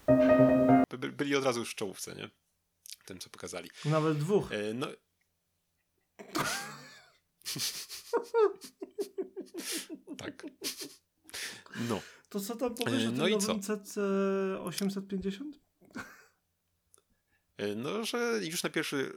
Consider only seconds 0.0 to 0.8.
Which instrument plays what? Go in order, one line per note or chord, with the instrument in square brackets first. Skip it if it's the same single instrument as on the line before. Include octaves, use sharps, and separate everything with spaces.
[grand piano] C3 D#5
D#5
C3
D#5
C3 F5